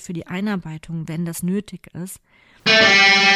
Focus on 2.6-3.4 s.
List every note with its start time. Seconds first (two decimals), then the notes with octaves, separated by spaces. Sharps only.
2.67 A3
2.81 G3